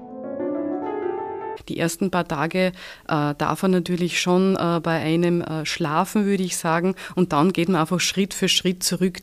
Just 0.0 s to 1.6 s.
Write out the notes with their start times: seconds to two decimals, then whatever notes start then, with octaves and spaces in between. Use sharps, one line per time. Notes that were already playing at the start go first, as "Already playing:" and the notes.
Already playing: A3 B3
0.08 C4
0.24 C#4
0.39 D4
0.55 E4
0.71 F#4
0.82 A4
0.86 G#4
1.02 G4
1.18 A4
1.41 A4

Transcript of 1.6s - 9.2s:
Die ersten paar Tage äh, darf er natürlich schon äh, bei einem äh, schlafen, würde ich sagen. Und dann geht man einfach Schritt für Schritt zurück.